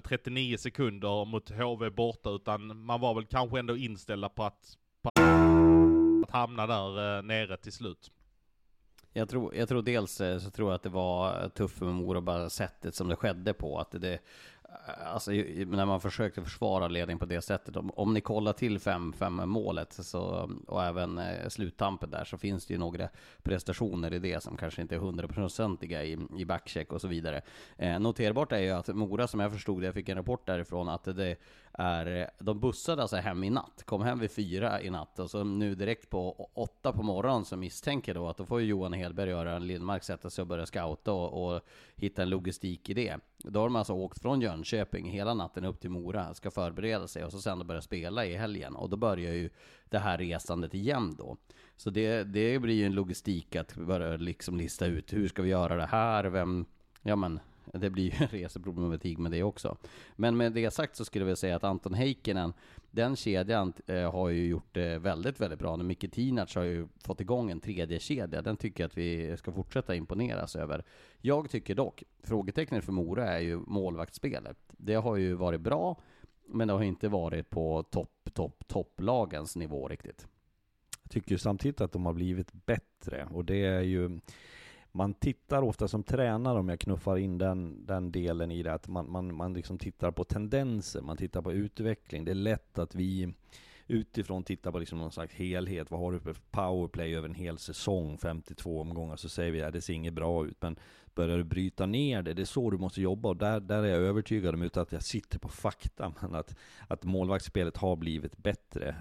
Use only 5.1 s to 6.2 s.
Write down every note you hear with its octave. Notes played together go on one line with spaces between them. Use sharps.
E2